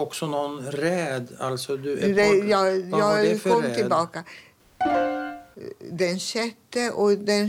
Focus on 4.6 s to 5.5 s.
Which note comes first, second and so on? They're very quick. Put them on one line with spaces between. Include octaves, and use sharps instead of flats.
F#5 D4 F5 C5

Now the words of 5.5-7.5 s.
den sjätte och den